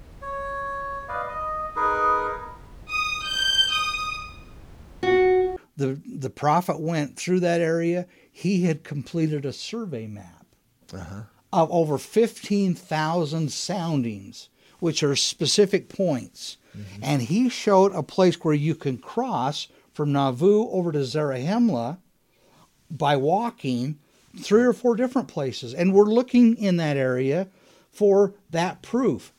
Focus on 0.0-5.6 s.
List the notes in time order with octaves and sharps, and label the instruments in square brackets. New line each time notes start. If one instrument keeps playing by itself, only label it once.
[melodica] C#5
B4 D5 D#5 F5
D#5
D#4 G#4 A#4 B4
[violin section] D#6
G6
D#6
[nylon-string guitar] F#4